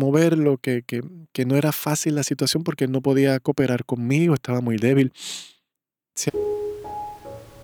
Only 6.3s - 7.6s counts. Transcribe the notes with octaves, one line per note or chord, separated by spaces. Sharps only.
G#4
G#5
C#5